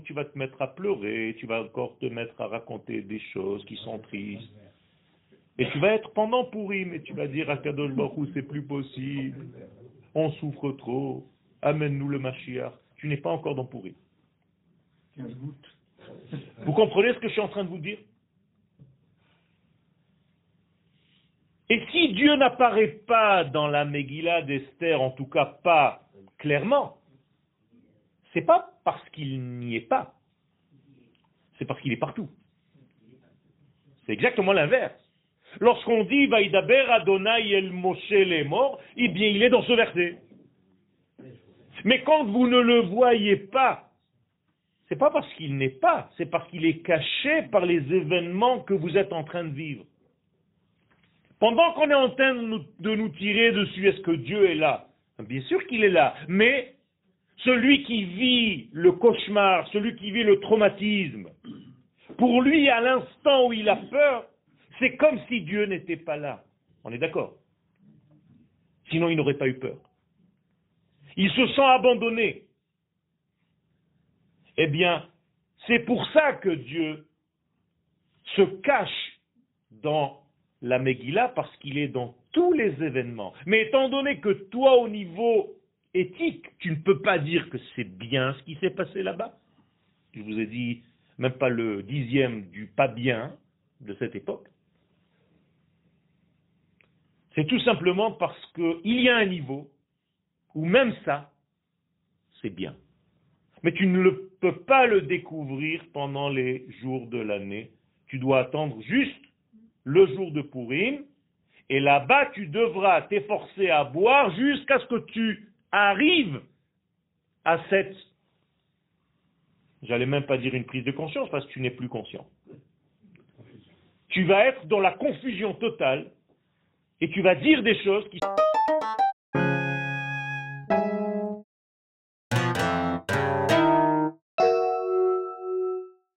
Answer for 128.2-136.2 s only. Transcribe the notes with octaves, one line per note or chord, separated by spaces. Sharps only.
G3
D#5
A5
D#4
A3
G5
C#3 F3 G#5 F#6
G3 G#3 E5 G#5
B2 F3
F2 E3
G2 C#3
D#3 D#4 E4
F#4 A#4 E5 E6